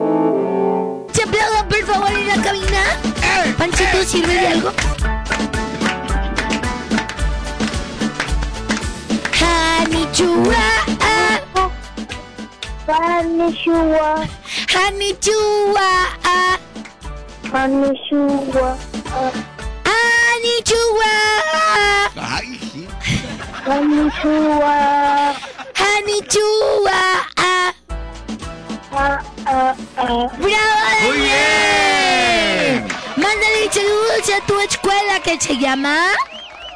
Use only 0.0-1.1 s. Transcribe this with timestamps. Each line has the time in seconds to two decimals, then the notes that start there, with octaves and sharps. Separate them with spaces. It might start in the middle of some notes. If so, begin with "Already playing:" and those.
Already playing: E3 A3 C4 D#4 A4
0.32 C3 F#3 A3 G4